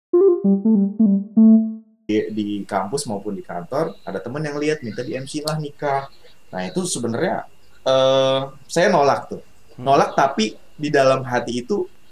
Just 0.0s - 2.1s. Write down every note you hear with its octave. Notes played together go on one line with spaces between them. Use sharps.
F4
G4
F4
G3
A3
G3
A3
G3
A3